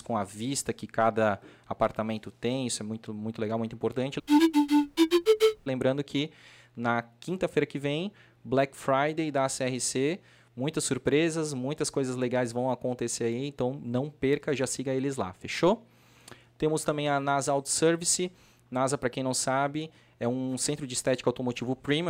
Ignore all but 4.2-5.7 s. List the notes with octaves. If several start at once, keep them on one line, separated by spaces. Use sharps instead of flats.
D4
E4
D4
D4
E4
F4
A4
A4